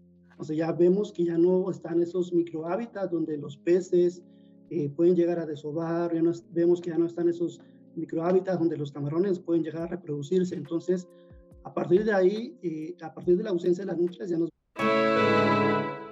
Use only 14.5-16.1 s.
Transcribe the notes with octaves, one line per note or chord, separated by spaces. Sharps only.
C#3 A3 E4 C#5
A2 D3 G#3 B4